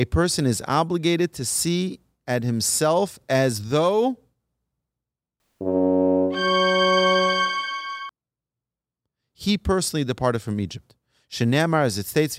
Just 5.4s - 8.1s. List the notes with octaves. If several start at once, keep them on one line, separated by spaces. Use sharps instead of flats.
F#2
F#3 C#6 G6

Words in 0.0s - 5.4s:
person is obligated to see at himself as though